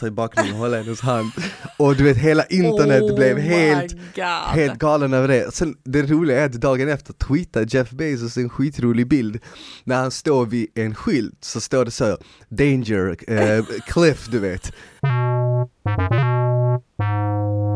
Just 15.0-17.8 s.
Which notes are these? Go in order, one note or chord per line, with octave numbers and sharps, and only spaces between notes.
C#3
B2
G#2
F#2
A#2
C#3
B2
G#2